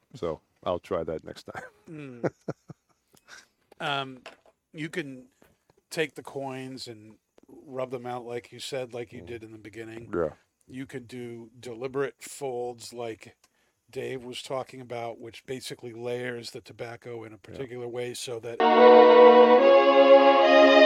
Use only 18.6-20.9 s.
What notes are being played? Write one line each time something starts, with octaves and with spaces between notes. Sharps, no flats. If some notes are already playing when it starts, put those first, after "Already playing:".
Already playing: A#3 D#4 F#4
B4
C#4 F4 G#4 C#5
D#5